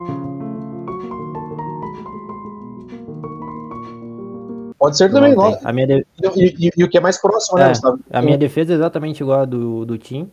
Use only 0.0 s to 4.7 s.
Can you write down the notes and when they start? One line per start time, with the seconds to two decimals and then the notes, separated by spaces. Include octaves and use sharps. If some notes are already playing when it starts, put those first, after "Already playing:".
Already playing: F3 C6
0.09 C#3
0.24 C#3
0.40 A3
0.56 C#3
0.72 F3
0.88 F#3 C#6
1.03 A#3
1.11 C6
1.19 D#3
1.35 D#3 A5
1.51 D#3
1.59 A#5
1.67 F#3
1.82 G#3 B5
1.98 G#3
2.06 C6
2.13 G#3
2.29 G#3 C6
2.45 G#3
2.60 B2
2.77 F#3
2.92 A#3
3.08 D#3
3.24 D#3 C#6
3.40 A#3 B5
3.48 C6
3.55 A#3
3.71 A#2 C#6
3.86 A#2
4.02 A#2
4.18 G3
4.34 A#3
4.49 A#3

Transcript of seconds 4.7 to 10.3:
Pode ser também, não. A minha, de- E, e- e o que é mais próximo, né, É. Gustavo? a minha defesa é exatamente igual a do, do Tim.